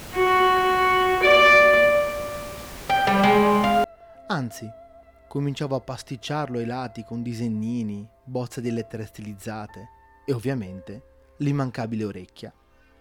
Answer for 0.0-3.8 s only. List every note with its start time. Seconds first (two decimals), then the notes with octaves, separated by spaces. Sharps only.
0.15 F#4
1.23 D5
2.90 G5
3.07 G3
3.23 G#3
3.64 F5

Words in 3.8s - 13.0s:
Anzi, cominciavo a pasticciarlo ai lati con disegnini, bozze di lettere stilizzate e ovviamente l'immancabile orecchia.